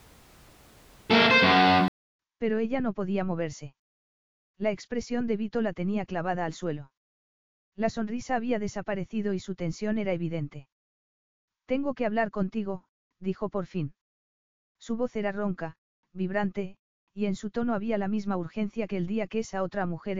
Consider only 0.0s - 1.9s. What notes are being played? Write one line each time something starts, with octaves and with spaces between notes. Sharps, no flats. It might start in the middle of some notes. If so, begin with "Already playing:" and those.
A#3 A4
C5
F#2